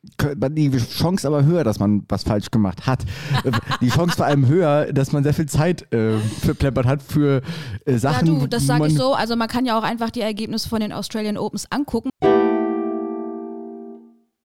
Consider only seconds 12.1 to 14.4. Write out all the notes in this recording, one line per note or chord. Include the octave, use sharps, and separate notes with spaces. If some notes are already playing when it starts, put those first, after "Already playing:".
A3 A#3 E4 G4 B4 F#5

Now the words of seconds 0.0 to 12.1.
Die Chance aber höher, dass man was falsch gemacht hat. Die Chance vor allem höher, dass man sehr viel Zeit äh, verplempert hat für äh, Sachen. ja, du, das sage ich so. Also man kann ja auch einfach die Ergebnisse von den Australian Opens angucken.